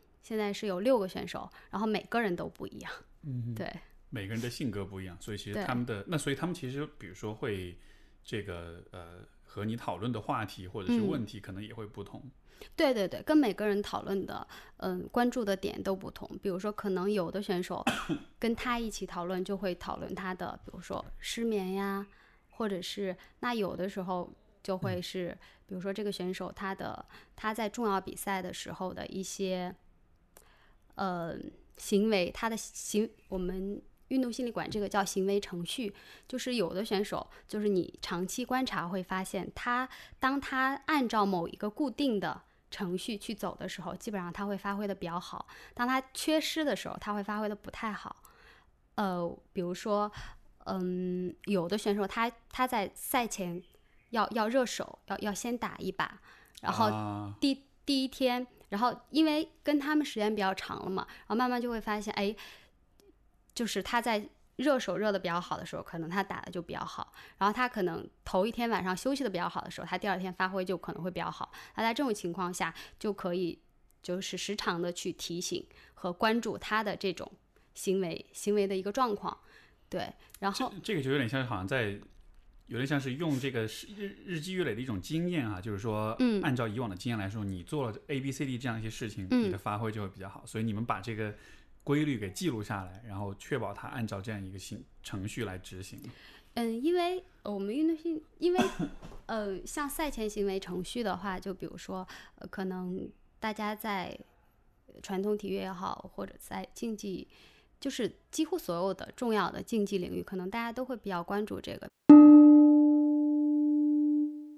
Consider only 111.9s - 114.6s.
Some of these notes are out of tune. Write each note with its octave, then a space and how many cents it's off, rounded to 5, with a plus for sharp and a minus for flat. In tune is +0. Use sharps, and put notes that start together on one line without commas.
D4 +20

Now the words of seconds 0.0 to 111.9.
现在是有六个选手，然后每个人都不一样。嗯，对每个人的性格不一样，所以其实他们的那，所以他们其实比如说会这个呃和你讨论的话题或者是嗯问题可能也会不同。对对对，跟每个人讨论的嗯关注的点都不同。比如说，可能有的选手跟他一起讨论，就会讨论他的，比如说失眠呀，或者是那有的时候就会是，比如说这个选手他的他在重要比赛的时候的一些呃行为，他的行我们。运动心理管这个叫行为程序，就是有的选手，就是你长期观察会发现他，当他按照某一个固定的程序去走的时候，基本上他会发挥的比较好；当他缺失的时候，他会发挥的不太好。呃，比如说，嗯，有的选手他他在赛前要要热手，要要先打一把，然后啊、第第一天，然后因为跟他们时间比较长了嘛，然后慢慢就会发现，哎，就是他在热手热的比较好的时候，可能他打的就比较好，然后他可能头一天晚上休息的比较好的时候，他第二天发挥就可能会比较好。那在这种情况下，就可以就是时常的去提醒和关注他的这种行为行为的一个状况，对，然后这这个就有点像是好像在。有点像是用这个是日日积月累的一种经验啊，就是说，嗯按照以往的经验来说，你做了 A、B、C、D 这样一些事情，嗯你的发挥就会比较好。所以你们把这个规律给记录下来，然后确保它按照这样一个行程序来执行。嗯，因为我们运动性，因为呃，像赛前行为程序的话，就比如说，呃，可能大家在传统体育也好，或者在竞技，就是几乎所有的重要的竞技领域，可能大家都会比较关注这个。